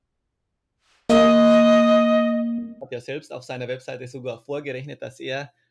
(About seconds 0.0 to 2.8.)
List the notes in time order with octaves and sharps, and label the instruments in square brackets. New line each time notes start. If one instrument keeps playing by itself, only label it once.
[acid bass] A#3 [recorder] D#5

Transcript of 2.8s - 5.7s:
hat ja selbst auf seiner Webseite sogar vorgerechnet, dass er